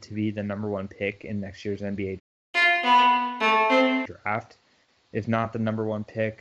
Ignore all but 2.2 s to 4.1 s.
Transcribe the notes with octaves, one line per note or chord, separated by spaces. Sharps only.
F4
B3
A3
C4